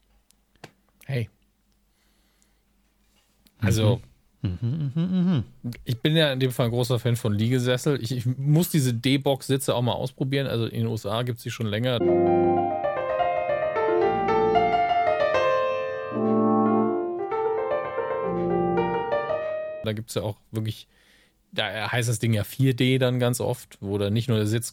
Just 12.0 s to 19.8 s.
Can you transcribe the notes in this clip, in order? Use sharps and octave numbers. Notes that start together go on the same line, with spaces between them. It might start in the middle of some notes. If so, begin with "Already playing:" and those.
Already playing: G2 F3 C4 F4 F5
D#5
G5
G5
F5
D#5
D5
C5
D#5
F5
D#5
D#5
D5
D#5
A4
F4
A#1 A2 G3 A#3 G4
A4
F5
F5
F5
D#5
D5
C5
A#2 A3 D4 G4
F4
G4
A4
A#4
C5
D5
C5
A#4
C5
C2 A#2 F3 G4
G4
A#4
A#4
D5
D#5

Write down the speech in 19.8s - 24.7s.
Da gibt es ja auch wirklich, da heißt das Ding ja 4D dann ganz oft, wo dann nicht nur der Sitz